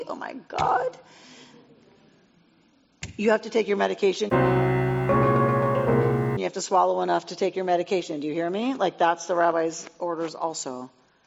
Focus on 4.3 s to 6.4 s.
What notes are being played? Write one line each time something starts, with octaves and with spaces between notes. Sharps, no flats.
C2 C3 F#3 C5
C2 A#2 G#3 C#5
C#5
C#5
C#5
C#5
C5
C2 A#2 G#3 A#4